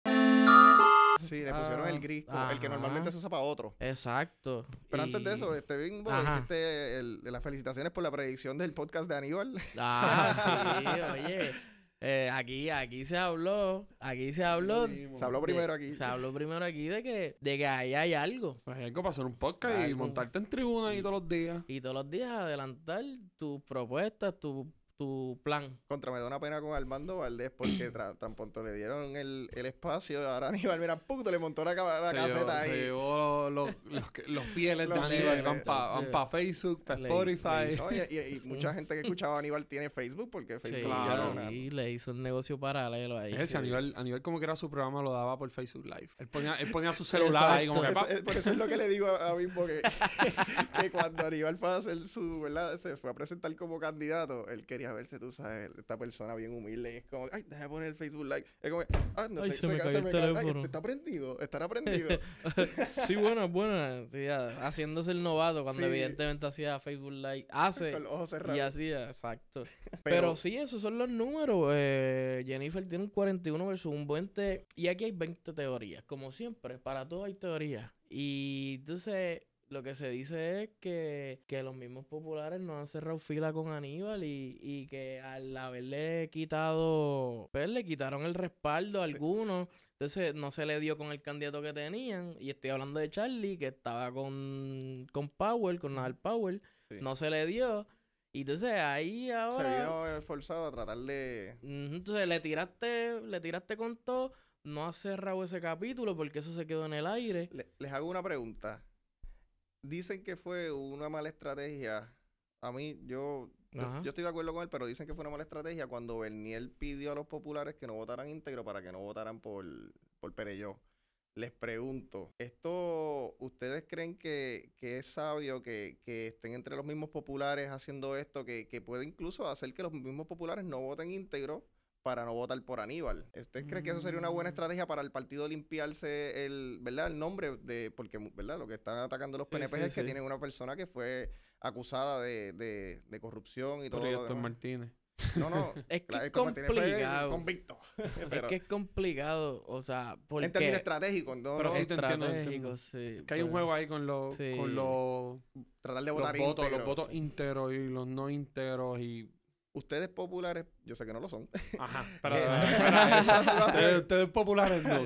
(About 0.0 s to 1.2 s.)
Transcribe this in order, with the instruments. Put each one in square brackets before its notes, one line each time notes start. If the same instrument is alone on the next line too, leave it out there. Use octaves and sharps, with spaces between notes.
[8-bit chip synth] A3 C4 A6
[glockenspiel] D6 D#6 F6
[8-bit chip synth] G#4 A5 C6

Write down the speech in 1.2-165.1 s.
Sí, le pusieron a- el gris, como el que normalmente Ajá. se usa para otro. Exacto. Pero antes de eso, este Bimbo, Ajá. hiciste el- las felicitaciones por la predicción del podcast de Aníbal. Ah, sí, oye. Eh, aquí, aquí se habló, aquí se habló. Se habló de- primero aquí. se habló primero aquí de que, de que ahí hay algo. Pues hay algo para hacer un podcast y montarte en tribuna ahí todos los días. Y todos los días adelantar tus propuestas, tu- tu plan. Contra me da una pena con Armando Valdés porque tra- tan pronto le dieron el, el espacio, ahora Aníbal, mira, puto, le montó la, la Se caseta llevó- ahí. Se llevó los, los, fieles de Aníbal, van para sí. Facebook, para Le- Spotify. Y, y- y mucha gente que escuchaba a Aníbal tiene Facebook porque Sí, Facebook Claro. una- y le hizo un negocio paralelo ahí. Ese sí. Aníbal, Aníbal como que era su programa lo daba por Facebook Live. Él ponía, él ponía su celular ahí como que... Pa- Eso- por eso es lo que le digo a, a que, que cuando Aníbal fue a hacer su, ¿verdad? Se fue a presentar como candidato, él quería verse, tú sabes, esta persona bien humilde, y es como, ay, déjame poner el Facebook Live. Es como, ah, no Ay, sé, se me ca- cayó el ca- ay, está prendido, estará prendido. Sí, bueno, bueno, sí, a- haciéndose el novato cuando Sí. evidentemente hacía Facebook Live. Hace con los ojos cerrados. y hacía, exacto. Pero, Pero- sí, esos son los números. eh, Jennifer tiene un 41 versus un 20. Y aquí hay 20 teorías. Como siempre, para todo hay teorías. Y entonces lo que se dice es que, que los mismos populares no han cerrado fila con Aníbal y, y que al haberle quitado, pues le quitaron el respaldo a Sí. algunos. Entonces no se le dio con el candidato que tenían. Y estoy hablando de Charlie, que estaba con, con Powell, con Nahal Powell. Sí. No se le dio. Y entonces ahí Se ahora... vino eh, forzado a tratar de... Entonces le tiraste, le tiraste con todo, no has cerrado ese capítulo porque eso se quedó en el aire. Le- les hago una pregunta. Dicen que fue una mala estrategia. A mí, yo, yo, estoy de acuerdo con él, pero dicen que fue una mala estrategia cuando Bernier pidió a los populares que no votaran íntegro para que no votaran por, por Pereyó. Les pregunto, ¿esto ustedes creen que, que es sabio que, que estén entre los mismos populares haciendo esto, que, que puede incluso hacer que los mismos populares no voten íntegro para no votar por Aníbal? ¿Ustedes creen que eso sería una buena Mm. estrategia para el partido limpiarse el, ¿verdad? el nombre de, porque, ¿verdad? Lo que están atacando los Sí, PNP sí, es que sí. tienen una persona que fue acusada de, de, de corrupción y todo Por Héctor. Martínez. No, no. Es que la- es Héctor Martínez fue complicado. convicto. Es que es complicado, o sea, en términos porque estratégico, no, Pero no sí te entiendo, estratégico, entiendo. sí, Que hay un juego ahí con los, Sí. con los, tratar de los votar votos, los votos íntegros y los no íntegros y... Ustedes populares, yo sé que no lo son. Ajá, ustedes, populares no.